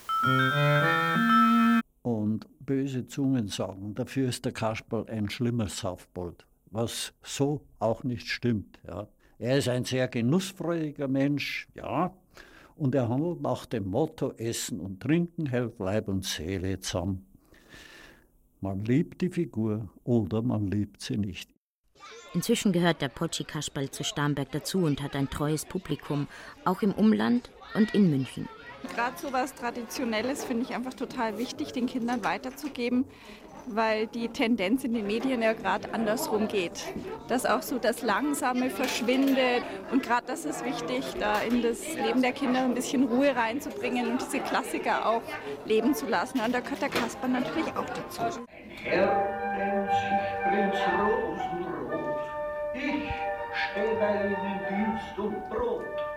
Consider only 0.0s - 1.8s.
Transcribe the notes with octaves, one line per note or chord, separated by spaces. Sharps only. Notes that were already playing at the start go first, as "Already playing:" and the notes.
E6
C3 F6
G6
D3
G6
E3 A6
F6
A#3
E6
E6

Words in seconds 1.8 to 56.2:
und böse Zungen sagen, dafür ist der Kasperl ein schlimmer Saufbold, was so auch nicht stimmt. Ja. Er ist ein sehr genussfreudiger Mensch, ja, und er handelt nach dem Motto Essen und Trinken hält Leib und Seele zusammen. Man liebt die Figur oder man liebt sie nicht. Inzwischen gehört der Potschi Kasperl zu Starnberg dazu und hat ein treues Publikum, auch im Umland und in München. Gerade so was Traditionelles finde ich einfach total wichtig, den Kindern weiterzugeben, weil die Tendenz in den Medien ja gerade andersrum geht. Dass auch so das Langsame verschwindet und gerade das ist wichtig, da in das Leben der Kinder ein bisschen Ruhe reinzubringen und diese Klassiker auch leben zu lassen. Und da gehört der Kasper natürlich auch dazu. Herr nennt Ihnen Dienst und Brot.